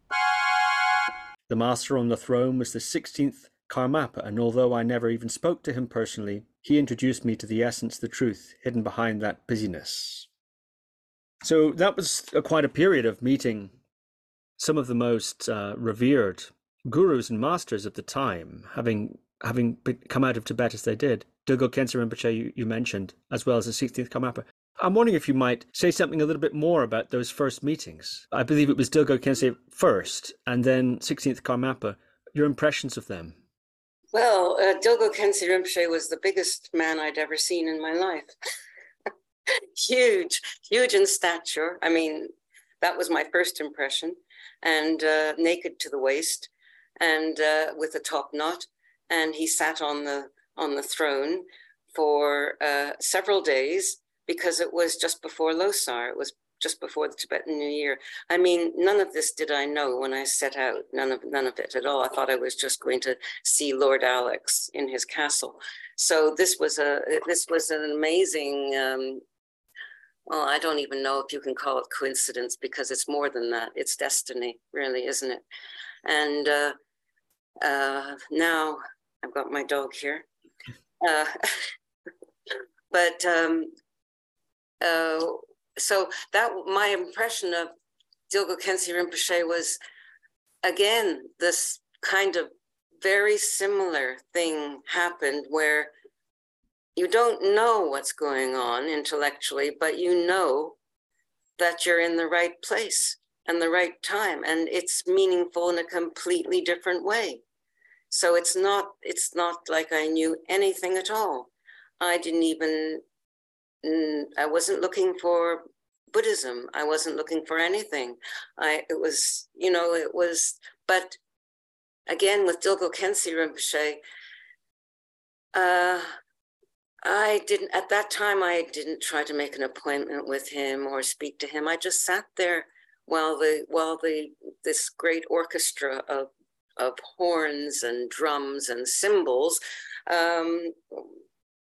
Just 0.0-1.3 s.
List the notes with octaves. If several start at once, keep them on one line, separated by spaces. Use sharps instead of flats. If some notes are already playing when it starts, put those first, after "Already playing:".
F#5 G#5 C6 C#6 F6 F#6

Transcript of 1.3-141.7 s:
The master on the throne was the 16th Karmapa, and although I never even spoke to him personally, he introduced me to the essence, the truth hidden behind that busyness. So that was a, quite a period of meeting some of the most uh, revered gurus and masters of the time, having having come out of Tibet as they did, Dilgo Khyentse Rinpoche you, you mentioned, as well as the 16th Karmapa. I'm wondering if you might say something a little bit more about those first meetings. I believe it was Dilgo Khyentse first, and then 16th Karmapa. Your impressions of them? Well, uh, Dilgo Khyentse Rinpoche was the biggest man I'd ever seen in my life. huge, huge in stature. I mean, that was my first impression, and uh, naked to the waist and uh, with a top knot, and he sat on the on the throne for uh, several days because it was just before Losar. It was just before the Tibetan New Year. I mean, none of this did I know when I set out. None of none of it at all. I thought I was just going to see Lord Alex in his castle. So this was a this was an amazing. Um, well, I don't even know if you can call it coincidence because it's more than that. It's destiny, really, isn't it? And uh, uh, now I've got my dog here. Uh, but um, uh, so that my impression of Dilgo Khyentse Rinpoche was again this kind of very similar thing happened where you don't know what's going on intellectually, but you know that you're in the right place and the right time and it's meaningful in a completely different way. So it's not it's not like i knew anything at all. I didn't even mm, i wasn't looking for buddhism. I wasn't looking for anything. I it was you know it was but again with dilgo khyentse rinpoche uh, I didn't at that time I didn't try to make an appointment with him or speak to him. I just sat there while the while the this great orchestra of of horns and drums and cymbals um,